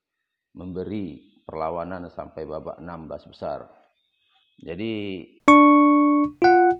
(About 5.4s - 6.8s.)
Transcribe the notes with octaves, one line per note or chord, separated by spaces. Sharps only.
D4 C#6
F4 F#5